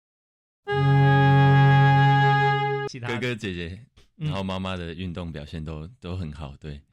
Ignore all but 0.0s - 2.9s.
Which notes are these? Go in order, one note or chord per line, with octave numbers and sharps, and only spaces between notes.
F#2 C#3 G#4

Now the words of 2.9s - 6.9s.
哥哥姐姐，嗯然后妈妈的运动表现都都很好，对。